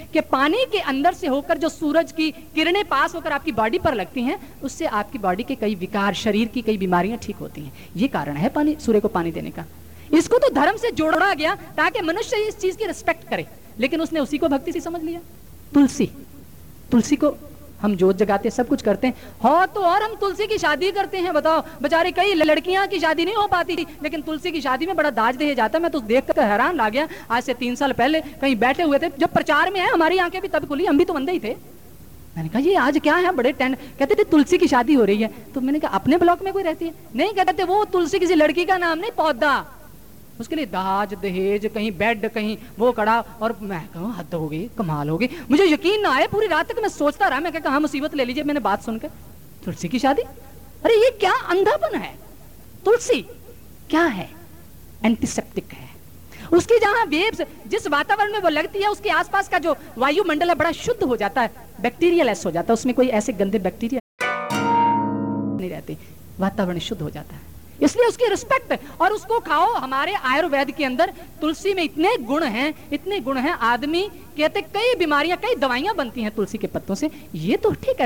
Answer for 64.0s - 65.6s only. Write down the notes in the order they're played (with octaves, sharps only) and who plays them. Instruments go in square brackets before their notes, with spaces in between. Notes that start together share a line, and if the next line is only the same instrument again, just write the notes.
[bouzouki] F3 A#3 [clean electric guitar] B4 D5 F#5
[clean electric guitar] C#2 A2 D#3 [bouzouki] A#4 F#5 A#5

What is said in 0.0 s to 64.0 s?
कि पानी के अंदर से होकर जो सूरज की किरणें पास होकर आपकी बॉडी पर लगती हैं, उससे आपकी बॉडी के कई विकार, शरीर की कई बीमारियाँ ठीक होती हैं। ये कारण है पानी, सूर्य को पानी देने का। इसको तो धर्म से जोड़ा गया ताकि मनुष्य इस चीज़ की रिस्पेक्ट करे। लेकिन उसने उसी को भक्ति से समझ लिया। तुलसी। तुलसी को हम जोत जगाते हैं, सब कुछ करते हैं। हो तो और हम तुलसी की शादी करते हैं, बताओ। बेचारे कई लड़कियाँ की शादी नहीं हो पाती थी, लेकिन तुलसी की शादी में बड़ा दाज दे जाता। मैं तो देख कर हैरान ला गया। आज से तीन साल पहले कहीं बैठे हुए थे। जब प्रचार में है हमारी आँखें भी तब खुली, हम भी तो बंदे ही थे। मैंने कहा, ये आज क्या है? बड़े टेंट कहते थे, तुलसी की शादी हो रही है। तो मैंने कहा, अपने ब्लॉक में कोई रहती है? नहीं, कहते वो तुलसी किसी लड़की का नाम नहीं, पौधा। उसके लिए दाज, दहेज, कहीं बेड कहीं वो कड़ा, और मैं कहूँ, हद हो गई, कमाल हो गई। मुझे यकीन ना आए पूरी रात तक मैं सोचता रहा, मैं कहा मुसीबत ले लीजिए मैंने बात सुनकर? तुलसी की शादी? अरे, ये क्या अंधापन है? तुलसी, क्या है? एंटीसेप्टिक है। उसकी जहाँ वेब्स, जिस वातावरण में वो लगती है, उसके आसपास का जो वायुमंडल है, बड़ा शुद्ध हो जाता है बैक्टीरिया लेस हो जाता है, उसमें कोई ऐसे गंदे बैक्टीरिया